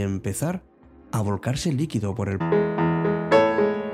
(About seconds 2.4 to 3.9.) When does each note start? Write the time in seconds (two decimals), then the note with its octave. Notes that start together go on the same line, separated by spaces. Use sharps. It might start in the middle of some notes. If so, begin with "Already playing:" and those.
Already playing: E2
2.52 G#3
2.78 E2
3.05 G#3
3.31 A2 A4 C#5
3.58 G#3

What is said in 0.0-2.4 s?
empezar a volcarse líquido por el